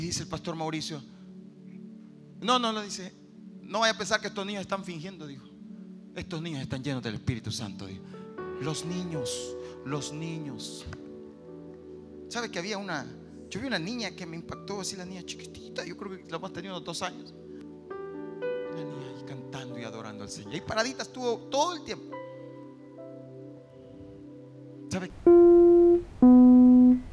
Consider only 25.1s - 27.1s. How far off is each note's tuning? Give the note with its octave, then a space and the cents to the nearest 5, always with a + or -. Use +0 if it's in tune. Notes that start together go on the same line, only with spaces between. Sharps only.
F4 -15
B3 +20